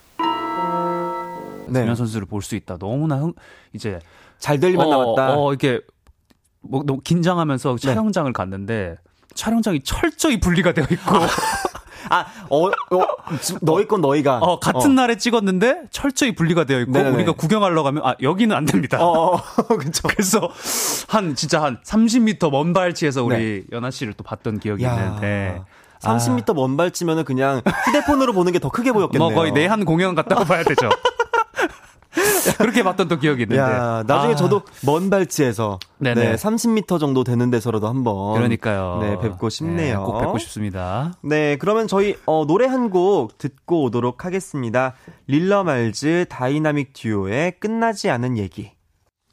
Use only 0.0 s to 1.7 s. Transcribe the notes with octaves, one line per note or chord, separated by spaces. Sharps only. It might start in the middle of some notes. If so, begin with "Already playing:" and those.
B1 A#3 E4 E5 A#5
F3
G1